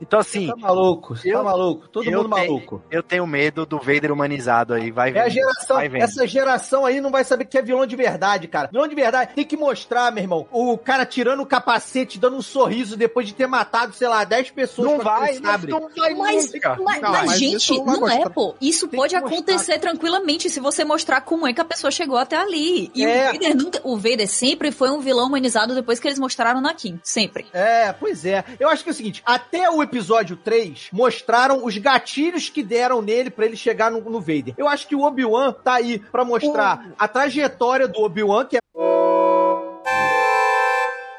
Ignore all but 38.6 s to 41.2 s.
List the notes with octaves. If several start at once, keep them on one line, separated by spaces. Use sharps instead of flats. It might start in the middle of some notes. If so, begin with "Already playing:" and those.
F#3 E4 B4
D2 G#2 C5 G5 A5
A4 B4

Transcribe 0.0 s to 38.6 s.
Então assim, Tá maluco, você tá Eu- maluco. Todo mundo tenho- maluco. eu tenho medo do Vader humanizado aí, vai É vendo, geração, vai vendo. essa geração aí não vai saber que é vilão de verdade, cara. Vilão de verdade tem que mostrar, meu irmão, o cara tirando o capacete, dando um sorriso depois de ter matado, sei lá, 10 pessoas Não vai, sabre. não vai Mas, nunca. mas, Não, mas, mas gente, isso não vai não é, pô. Isso Tem pode acontecer tranquilamente se você mostrar como é que a pessoa chegou até ali. E É. o Vader nunca. O Vader sempre foi um vilão humanizado depois que eles mostraram na Kim. Sempre. É, pois é. Eu acho que é o seguinte, até o episódio 3 mostraram os gatilhos que deram nele pra ele chegar no, no Vader. Eu acho que o Obi-Wan tá aí pra mostrar a trajetória do Obi-Wan, que é